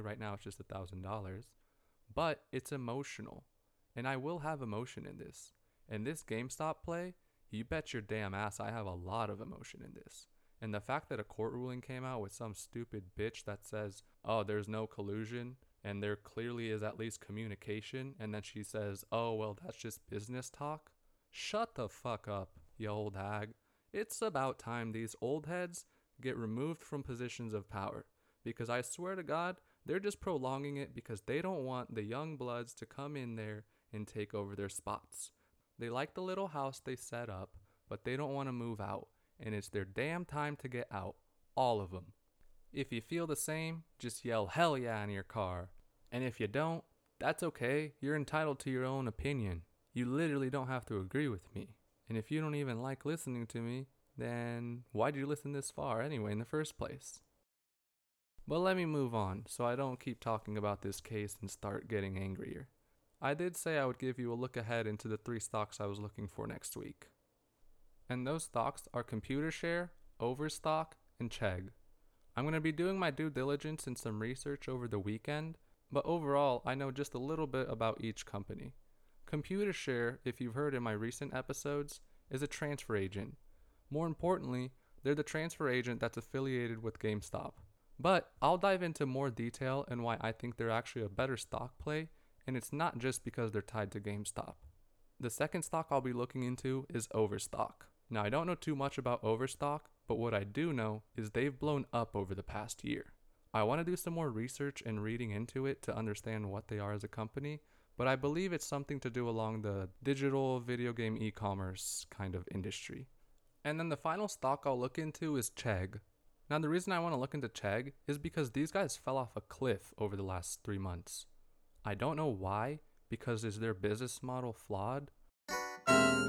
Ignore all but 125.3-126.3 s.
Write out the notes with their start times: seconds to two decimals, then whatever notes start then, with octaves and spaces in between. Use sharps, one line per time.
125.49 D4 F#4 B4
125.87 E1 C3 G#3 A#3 C4 G4 E5 F6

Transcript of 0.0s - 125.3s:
Right now, it's just a thousand dollars, but it's emotional, and I will have emotion in this. And this GameStop play, you bet your damn ass I have a lot of emotion in this. And the fact that a court ruling came out with some stupid bitch that says, oh, there's no collusion, and there clearly is at least communication, and then she says, oh, well, that's just business talk. Shut the fuck up, you old hag. It's about time these old heads get removed from positions of power because I swear to God, they're just prolonging it because they don't want the young bloods to come in there and take over their spots. They like the little house they set up, but they don't want to move out, and it's their damn time to get out. All of them. If you feel the same, just yell hell yeah in your car. And if you don't, that's okay. You're entitled to your own opinion. You literally don't have to agree with me. And if you don't even like listening to me, then why'd you listen this far anyway in the first place? But let me move on so I don't keep talking about this case and start getting angrier. I did say I would give you a look ahead into the three stocks I was looking for next week. And those stocks are Computershare, Overstock, and Chegg. I'm going to be doing my due diligence and some research over the weekend, but overall, I know just a little bit about each company. Computershare, if you've heard in my recent episodes, is a transfer agent. More importantly, they're the transfer agent that's affiliated with GameStop. But I'll dive into more detail and why I think they're actually a better stock play, and it's not just because they're tied to GameStop. The second stock I'll be looking into is Overstock. Now, I don't know too much about Overstock, but what I do know is they've blown up over the past year. I want to do some more research and reading into it to understand what they are as a company, but I believe it's something to do along the digital video game e commerce kind of industry. And then the final stock I'll look into is Chegg. Now, the reason I want to look into Chegg is because these guys fell off a cliff over the last three months. I don't know why, because is their business model flawed?